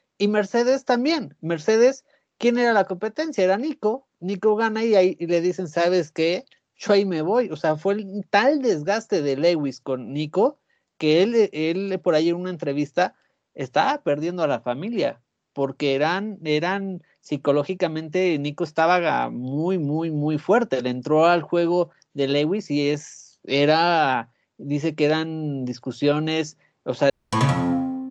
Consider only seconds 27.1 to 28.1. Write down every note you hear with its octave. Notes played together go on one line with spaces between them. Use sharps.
A2
C#3
F2